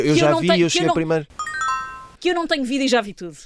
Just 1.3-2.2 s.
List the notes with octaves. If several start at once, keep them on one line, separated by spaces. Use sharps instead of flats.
D#6
A#6
G6
E6
C6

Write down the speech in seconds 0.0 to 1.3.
Eu já eu vi, tenho, eu cheguei eu não, primeiro.